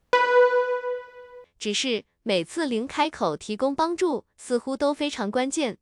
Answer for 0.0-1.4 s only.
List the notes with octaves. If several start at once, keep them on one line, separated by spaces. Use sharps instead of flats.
B4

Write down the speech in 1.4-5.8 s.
只是每次零开口提供帮助，似乎都非常关键。